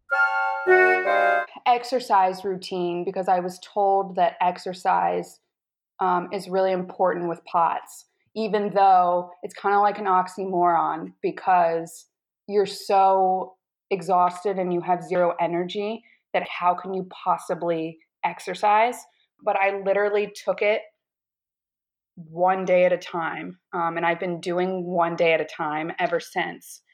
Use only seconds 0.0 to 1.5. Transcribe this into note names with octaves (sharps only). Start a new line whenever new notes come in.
C#5 G5 A5 F6
F#2 F#4
G3 D#4 G#4 C5 F5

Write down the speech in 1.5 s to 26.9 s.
exercise routine because I was told that exercise um, is really important with POTS, even though it's kind of like an oxymoron because you're so exhausted and you have zero energy that how can you possibly exercise? But I literally took it one day at a time. Um, and I've been doing one day at a time ever since.